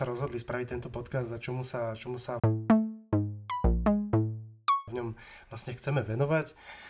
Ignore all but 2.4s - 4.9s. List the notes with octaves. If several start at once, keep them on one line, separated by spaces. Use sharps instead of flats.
A2
A3
G#2
B5
A#1
G#3
A2
C#6